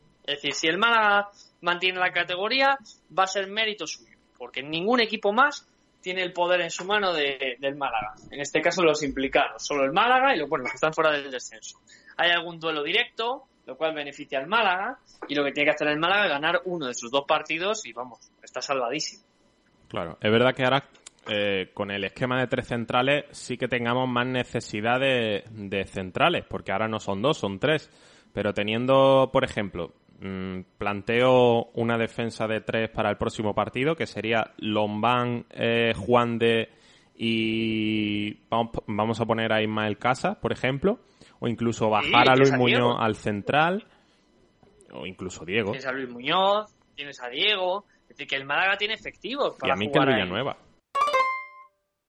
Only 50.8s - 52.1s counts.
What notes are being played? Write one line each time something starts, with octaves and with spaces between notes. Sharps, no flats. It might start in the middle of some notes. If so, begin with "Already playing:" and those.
C#5
D6
D5
C5
C6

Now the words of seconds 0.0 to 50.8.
Es decir, si el Málaga mantiene la categoría, va a ser mérito suyo, porque ningún equipo más tiene el poder en su mano de, del Málaga. En este caso, los implicados, solo el Málaga y los, bueno, los que están fuera del descenso. Hay algún duelo directo, lo cual beneficia al Málaga, y lo que tiene que hacer el Málaga es ganar uno de sus dos partidos y vamos, está salvadísimo. Claro, es verdad que ahora eh, con el esquema de tres centrales sí que tengamos más necesidad de, centrales, porque ahora no son dos, son tres. Pero teniendo, por ejemplo, mm, planteo una defensa de tres para el próximo partido, que sería Lombán, eh, Juan de y vamos, a poner a Ismael Casa, por ejemplo, o incluso bajar a Luis Muñoz al central, o incluso Diego. Tienes a Luis Muñoz, tienes a Diego, es decir, que el Málaga tiene efectivos para y a Miquel Villanueva.